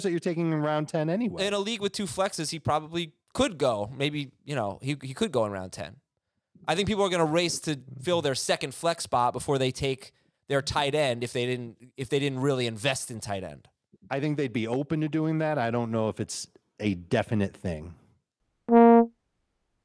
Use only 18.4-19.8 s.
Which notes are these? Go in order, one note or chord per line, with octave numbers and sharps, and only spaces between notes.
A#3